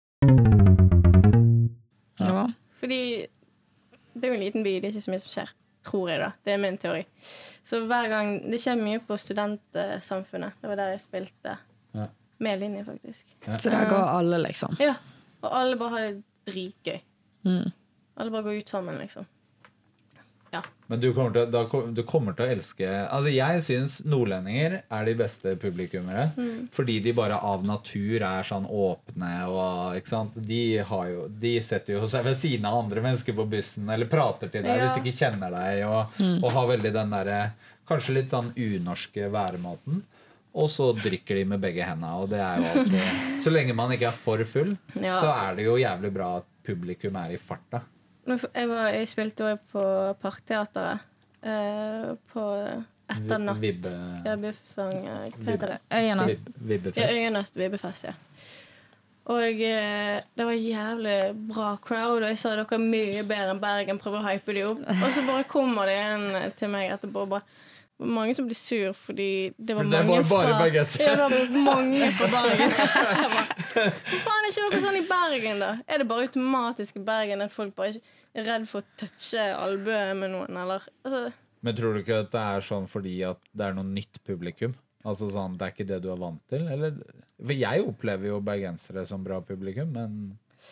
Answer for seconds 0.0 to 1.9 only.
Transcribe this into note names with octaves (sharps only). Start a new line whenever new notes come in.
C#3
C3
A#2
A2
G#2
G2
F#2
F#2
F2
F2
F#2
G#2
A#2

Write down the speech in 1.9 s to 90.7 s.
Ja. Fordi det er jo en liten by, det er ikke så mye som skjer. Tror jeg, da. Det er min teori. Så hver gang Det skjer mye på Studentsamfunnet. Det var der jeg spilte. Ja. Med linje, faktisk. Så der går alle, liksom. Ja. Og alle bare har det dritgøy. Mm. Alle bare går ut sammen, liksom. Ja. Men du kommer, til, da, du kommer til å elske Altså Jeg syns nordlendinger er de beste publikummere. Fordi de bare av natur er sånn åpne og ikke sant? De, har jo, de setter jo seg ved siden av andre mennesker på bussen eller prater til deg Ja. hvis de ikke kjenner deg. Og, og har veldig den derre kanskje litt sånn unorske væremåten. Og så drikker de med begge hendene. Og det er jo alltid Så lenge man ikke er for full, Ja. så er det jo jævlig bra at publikum er i farta. Jeg, var, jeg spilte også på Parkteatret. Eh, på Etter natt. Vibbe, Ja, Biffsang Hva heter det? Øyene. vibbefest. Ja, Øyenøtt Vibbefest, ja. Og eh, det var jævlig bra crowd, og jeg sa dere er mye bedre enn Bergen. Prøver å hype de opp. Og så bare kommer det en til meg etterpå og bare mange som blir sur fordi det var For det mange var fra bergensere. Det var mange fra Bergen. Hvorfor faen er ikke dere sånn i Bergen, da? Er det bare automatisk i Bergen at folk bare er redd for å touche albuen med noen, eller? Altså, Men tror du ikke at det er sånn fordi at det er noe nytt publikum? Altså sånn, Det er ikke det du er vant til? Eller? For jeg opplever jo bergensere som bra publikum, men